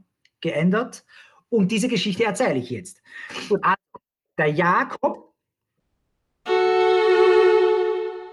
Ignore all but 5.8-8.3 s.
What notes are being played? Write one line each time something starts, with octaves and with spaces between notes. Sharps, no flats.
F#4 A4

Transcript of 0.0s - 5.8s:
geändert. Und diese Geschichte erzähle ich jetzt. Also, der Jakob